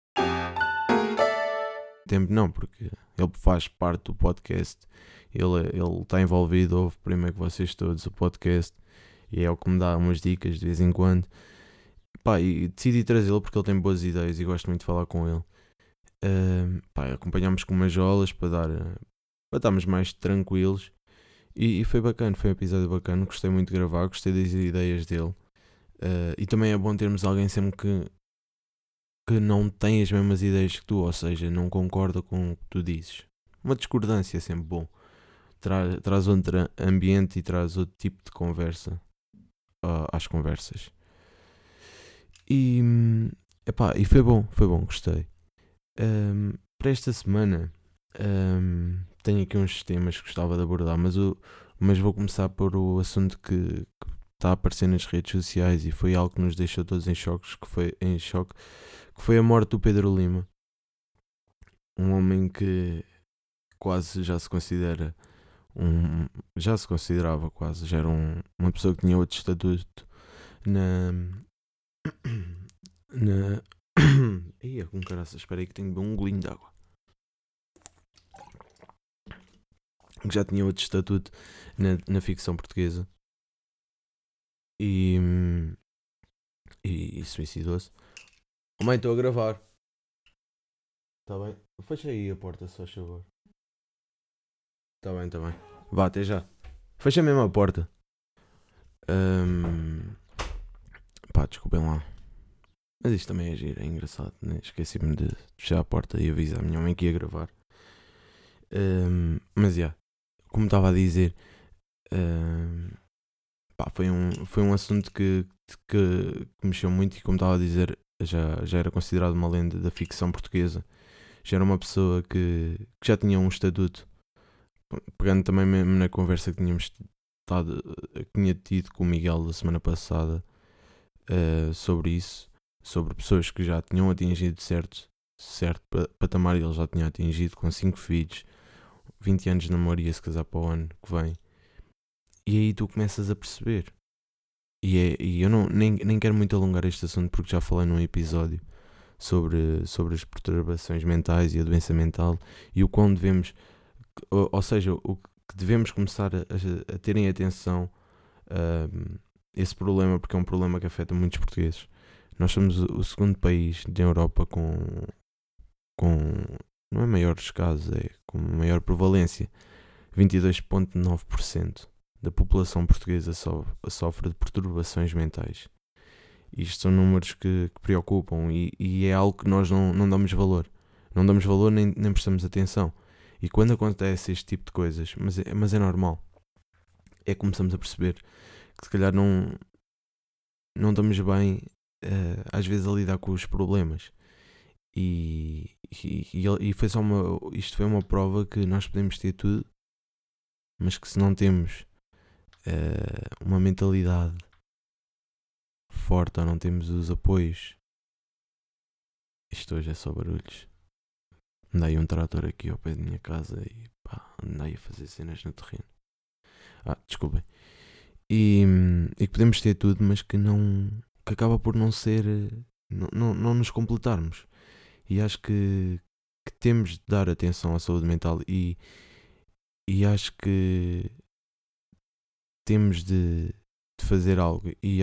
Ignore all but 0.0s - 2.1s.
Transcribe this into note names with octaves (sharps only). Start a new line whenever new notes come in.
F2 G4 G#5 F7
A5 F#6
A3 A#3 F#4 G#4 A#4
A4 D5 E5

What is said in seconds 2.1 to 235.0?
tempo não, porque ele faz parte do podcast, ele, ele está envolvido, ouve primeiro que vocês todos o podcast e é o que me dá umas dicas de vez em quando. Pá, e decidi trazê-lo porque ele tem boas ideias e gosto muito de falar com ele. Uh, pá, acompanhámos com umas jolas para dar para estarmos mais tranquilos e, e, foi bacana, foi um episódio bacana, gostei muito de gravar, gostei das ideias dele uh, e também é bom termos alguém sempre que que não tem as mesmas ideias que tu, ou seja, não concorda com o que tu dizes. Uma discordância é sempre bom. Tra traz outro ambiente e traz outro tipo de conversa uh, às conversas. E, epá, e foi bom, foi bom, gostei. Um, para esta semana um, tenho aqui uns temas que gostava de abordar, mas, o, mas vou começar por o assunto que, que está a aparecer nas redes sociais e foi algo que nos deixou todos em choques, que foi em choque, que foi a morte do Pedro Lima. Um homem que quase já se considera um, já se considerava quase, já era um, uma pessoa que tinha outro estatuto na na. Ia com caraças, espera aí que tenho um golinho de água. Que já tinha outro estatuto na, na ficção portuguesa. E. E, e suicidou-se. Oh, mãe, estou a gravar. Está bem? Fecha aí a porta, só favor. Está bem, está bem. Vá, até já. Fecha mesmo a porta. Um... Pá, desculpem lá. Mas isto também é giro, é engraçado, né? Esqueci-me de fechar a porta e avisar a minha mãe que ia gravar. Um, mas já, yeah, como estava a dizer, um, pá, foi, um, foi um assunto que, que, que mexeu muito e como estava a dizer, já, já era considerado uma lenda da ficção portuguesa. Já era uma pessoa que, que já tinha um estatuto. Pegando também mesmo na conversa que tínhamos estado, que tinha tido com o Miguel da semana passada uh, sobre isso sobre pessoas que já tinham atingido certo, certo patamar ele já tinha atingido com 5 filhos, 20 anos de namoro e se casar para o ano que vem. E aí tu começas a perceber. E, é, e eu não, nem, nem quero muito alongar este assunto porque já falei num episódio sobre, sobre as perturbações mentais e a doença mental e o quão devemos, ou, ou seja, o que devemos começar a, a, a terem atenção a esse problema, porque é um problema que afeta muitos portugueses. Nós somos o segundo país da Europa com, com não é maiores casos, é com maior prevalência. 22,9% da população portuguesa sofre de perturbações mentais. Isto são números que, que preocupam e, e, é algo que nós não, não damos valor. Não damos valor nem, nem prestamos atenção. E quando acontece este tipo de coisas, mas é, mas é normal, é que começamos a perceber que se calhar não, não estamos bem uh, às vezes a lidar com os problemas. E, e, e, foi só uma, isto foi uma prova que nós podemos ter tudo, mas que se não temos uh, uma mentalidade forte ou não temos os apoios, isto hoje é só barulhos. Andei um trator aqui ao pé da minha casa e pá, andei a fazer cenas no terreno. Ah, desculpem. E, e que podemos ter tudo, mas que não, que acaba por não ser. não, não, não nos completarmos. E acho que, que temos de dar atenção à saúde mental e, e acho que temos de, de fazer algo e